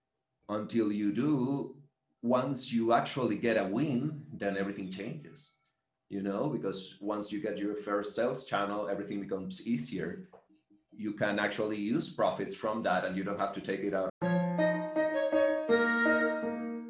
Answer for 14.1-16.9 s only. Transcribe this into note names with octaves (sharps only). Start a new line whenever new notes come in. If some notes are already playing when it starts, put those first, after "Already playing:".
F3 C#5
D#4 D#5
D#4 D#5
C#5
D#4 C#5
A#3 A#4
D#4
A#3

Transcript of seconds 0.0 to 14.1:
until you do, once you actually get a win, then everything changes. You know, because once you get your first sales channel, everything becomes easier. You can actually use profits from that, and you don't have to take it out